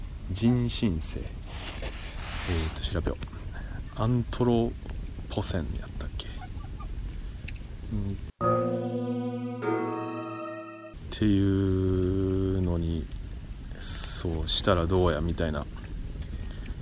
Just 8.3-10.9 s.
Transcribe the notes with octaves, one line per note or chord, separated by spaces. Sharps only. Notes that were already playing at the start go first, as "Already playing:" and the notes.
A#2 F3 B3 C5
A2 F#3 G4 G#4 D#5 E6